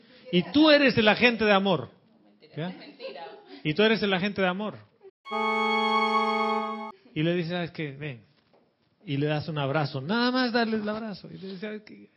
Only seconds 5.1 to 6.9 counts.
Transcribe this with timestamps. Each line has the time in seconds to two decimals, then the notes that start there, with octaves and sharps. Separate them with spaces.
5.31 A3 G#4 C#6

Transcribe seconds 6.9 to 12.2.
Y le dices, ¿sabes qué? Ven. Y le das un abrazo. Nada más darle el abrazo. Y le dices, ¿sabes qué?